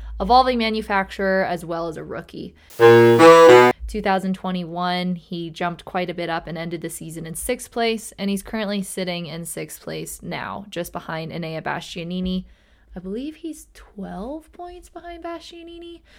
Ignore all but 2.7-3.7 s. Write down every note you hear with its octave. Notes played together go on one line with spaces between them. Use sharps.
A#2
E3
B2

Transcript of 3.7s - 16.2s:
2021, he jumped quite a bit up and ended the season in sixth place, and he's currently sitting in sixth place now, just behind Enea Bastianini. I believe he's 12 points behind Bastianini.